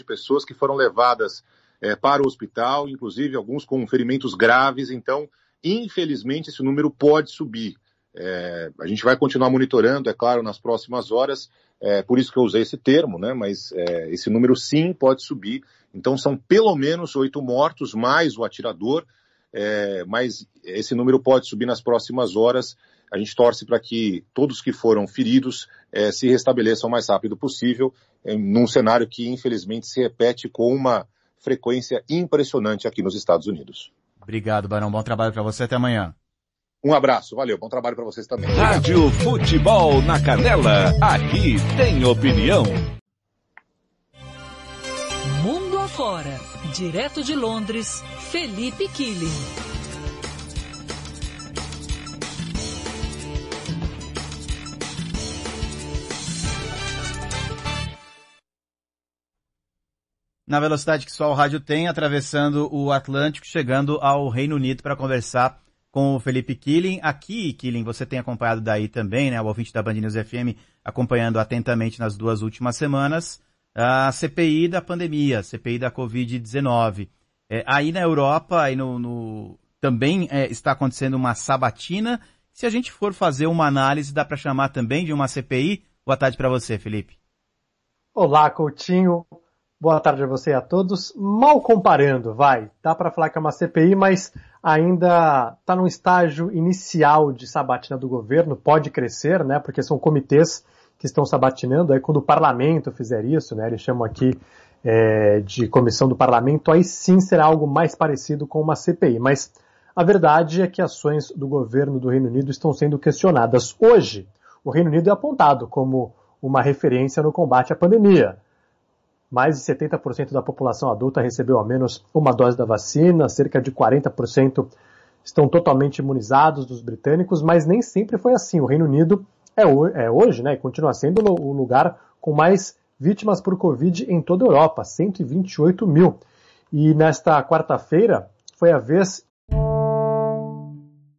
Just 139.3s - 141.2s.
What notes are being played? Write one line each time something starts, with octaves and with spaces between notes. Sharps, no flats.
D3 A3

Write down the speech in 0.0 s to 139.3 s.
pessoas que foram levadas é, para o hospital, inclusive alguns com ferimentos graves. Então, infelizmente, esse número pode subir. É, a gente vai continuar monitorando, é claro, nas próximas horas. É, por isso que eu usei esse termo, né? Mas é, esse número sim pode subir. Então, são pelo menos oito mortos mais o atirador. É, mas esse número pode subir nas próximas horas. A gente torce para que todos que foram feridos é, se restabeleçam o mais rápido possível, em, num cenário que infelizmente se repete com uma frequência impressionante aqui nos Estados Unidos. Obrigado, Barão. Bom trabalho para você. Até amanhã. Um abraço, valeu. Bom trabalho para vocês também. Rádio Futebol na Canela. Aqui tem opinião. Afora. Direto de Londres, Felipe Killing. na velocidade que só o rádio tem, atravessando o Atlântico, chegando ao Reino Unido para conversar com o Felipe Killing. Aqui, Killing, você tem acompanhado daí também, né, o ouvinte da Band News FM, acompanhando atentamente nas duas últimas semanas, a CPI da pandemia, CPI da Covid-19. É, aí na Europa, aí no, no também é, está acontecendo uma sabatina. Se a gente for fazer uma análise, dá para chamar também de uma CPI? Boa tarde para você, Felipe. Olá, Coutinho. Boa tarde a você e a todos. Mal comparando, vai. Dá para falar que é uma CPI, mas ainda está num estágio inicial de sabatina do governo. Pode crescer, né? Porque são comitês que estão sabatinando. Aí quando o parlamento fizer isso, né? Eles chamam aqui é, de comissão do parlamento. Aí sim será algo mais parecido com uma CPI. Mas a verdade é que ações do governo do Reino Unido estão sendo questionadas. Hoje, o Reino Unido é apontado como uma referência no combate à pandemia. Mais de 70% da população adulta recebeu ao menos uma dose da vacina, cerca de 40% estão totalmente imunizados dos britânicos, mas nem sempre foi assim. O Reino Unido é, é hoje, né, e continua sendo o lugar com mais vítimas por Covid em toda a Europa, 128 mil. E nesta quarta-feira foi a vez